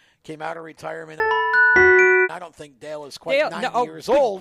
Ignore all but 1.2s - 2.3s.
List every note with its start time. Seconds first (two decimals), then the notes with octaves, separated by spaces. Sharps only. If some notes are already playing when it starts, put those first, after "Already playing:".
Already playing: A4 A6
1.31 B5
1.54 F#6
1.76 F#4 B6
1.99 D7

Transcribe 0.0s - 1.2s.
came out of retirement.